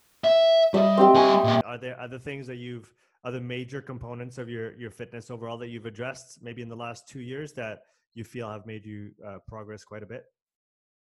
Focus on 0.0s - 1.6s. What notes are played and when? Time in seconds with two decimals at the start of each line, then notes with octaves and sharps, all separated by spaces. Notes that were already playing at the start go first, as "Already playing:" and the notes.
0.24 E5
0.74 G3 D#5 E5
0.98 C4 G4 G5
1.15 G3 G5 G#5 C#6
1.44 A#2 E5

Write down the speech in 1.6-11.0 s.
Are there other things that you've other major components of your your fitness overall that you've addressed maybe in the last two years that you feel have made you uh, progress quite a bit?